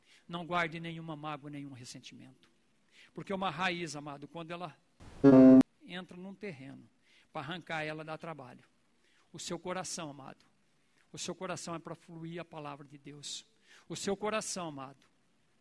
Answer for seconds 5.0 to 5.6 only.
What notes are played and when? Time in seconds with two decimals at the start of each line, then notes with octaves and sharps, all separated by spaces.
5.24 C#3
5.32 C3